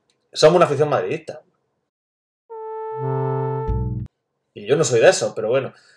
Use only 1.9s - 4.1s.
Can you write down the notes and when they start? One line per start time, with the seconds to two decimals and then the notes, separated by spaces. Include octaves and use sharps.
2.51 A4
2.94 C3
3.68 B1 G#2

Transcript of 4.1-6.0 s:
Y yo no soy de esos, pero bueno,